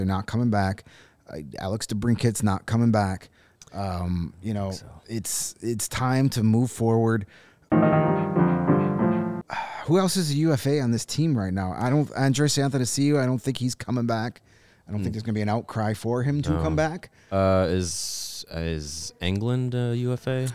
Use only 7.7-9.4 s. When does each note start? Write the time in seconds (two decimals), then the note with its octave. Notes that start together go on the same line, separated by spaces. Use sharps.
7.72 A2 D#3 F3 D#4
7.82 D#3 D#4
7.92 D#3 D#4
8.04 G2 F3
8.36 F2 D3 F3
8.68 G2 D3 F3
8.99 A2 F3